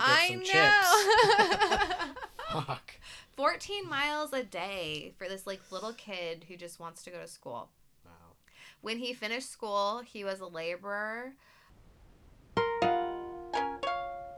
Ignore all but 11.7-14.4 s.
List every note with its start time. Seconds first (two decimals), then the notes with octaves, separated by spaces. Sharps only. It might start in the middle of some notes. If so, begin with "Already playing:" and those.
12.57 A#4 C6
12.82 G3 F4 D#5 F5 F#5
13.53 C#4 A#4 G#5
13.83 C#5 F5